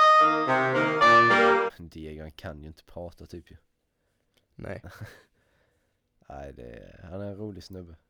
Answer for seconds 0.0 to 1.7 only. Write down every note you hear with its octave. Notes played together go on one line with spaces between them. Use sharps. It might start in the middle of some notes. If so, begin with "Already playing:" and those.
Already playing: D#5
D#3 A#3
C3
D#3 A#3
A#2 D5
G3 A#3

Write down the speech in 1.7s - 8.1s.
Men Diego han kan ju inte prata typ ju. Nej, Nej, det är, han är en rolig snubbe.